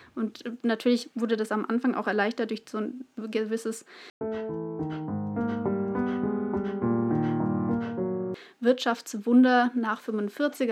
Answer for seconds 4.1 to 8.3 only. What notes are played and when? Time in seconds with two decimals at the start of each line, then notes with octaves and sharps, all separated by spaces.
4.21 A3
4.49 E3
4.79 D#3
5.08 G#2
5.36 A#3
5.65 G3
5.95 B3
6.23 G#3
6.53 G3
6.82 A#2
7.11 D#3
7.40 G2
7.69 A#3
7.98 F#3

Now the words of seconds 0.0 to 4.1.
und natürlich wurde das am Anfang auch erleichtert durch so ein gewisses